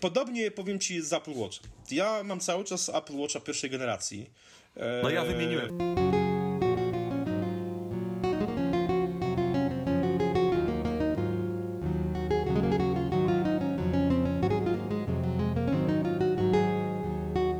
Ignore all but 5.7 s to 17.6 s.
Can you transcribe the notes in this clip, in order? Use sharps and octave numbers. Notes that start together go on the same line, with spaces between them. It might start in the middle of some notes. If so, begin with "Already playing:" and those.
Already playing: F3
F4
F#2 C#3 F#3 F#4
G#4
A#2 F3 F#4
F#4
F4
C#4
G#2 F#3 D#4
F4
A#2 F#3
F#4
D#4
G#3
A#3
D#2 C#3 F3 C#4
F4
F#4
F2 C3 F#3 F#4
F4
C#4
C4
F#2 C#3 F3 C#4
F#4
G#4
F#4
D#2 D#3 F#3 F4
A#3
A#3
D#4
G#2 F#3 F4
D#2 D#3 F#3
F#4
G#4
D#2 C#3 F#3 F#4
G#3
A#3
G#4
F#4
F4
G#2 D#3 F#3 F#4
F4
D#4
C#4
F2 C#3 F3 F#3
C#4
C4
C#4
G#2 D#3 F#3 F#4
G#4
F4
A#3
G#3
F2 C3 F#3 G#3
F#3
G#3
A#3
C#4
G#2 D#3 F#3 C4
D#4
F4
F#4
G#2 D#3 F#3 F#4
G#4
D#2 D#3 F#3
F#4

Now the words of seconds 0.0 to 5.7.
podobnie powiem ci z Apple Watch. Ja mam cały czas Apple Watcha pierwszej generacji. No ja wymieniłem